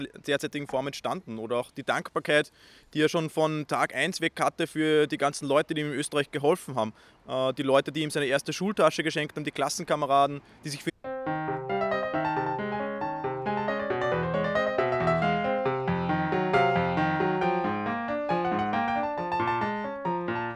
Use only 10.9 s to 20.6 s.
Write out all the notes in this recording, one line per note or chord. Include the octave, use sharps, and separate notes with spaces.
C4
D#3
C3
G3 F5
E5
C4 D#5
D#5
D#3 E5
A5
C3 A5
A5
G#3
G#5
C#4
D#3 A5
C3
G#3 G#5
A5
C#4 D#5
D5
B2
D5
E2 B4
C5
G#3 C#5
D5
C4 D#5
D#5
B2 E5
E5
E2
E5
G#3 F5
C4
C3
F2
D#3
F#3
C3 F5
F2
D#3
F#3
F3 G5
G#2
A#3
D4
F3 G#5
F#5
G#2
F#5
A#3 G5
G5
D4
A5
F3 A5
A5
A#2
A5
G#3 A5
C#4
F3 A#5
A#2
A5